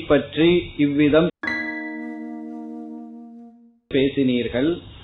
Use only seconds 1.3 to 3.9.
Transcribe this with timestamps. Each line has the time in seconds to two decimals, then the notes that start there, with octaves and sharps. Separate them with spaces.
1.43 A#3 D#4 G#6 B6